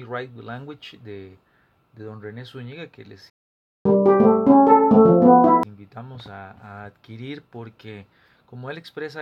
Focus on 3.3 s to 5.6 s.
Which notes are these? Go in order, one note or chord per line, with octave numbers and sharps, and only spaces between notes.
G3
G4
A3
C#4
A4
A3
F3
B3
E4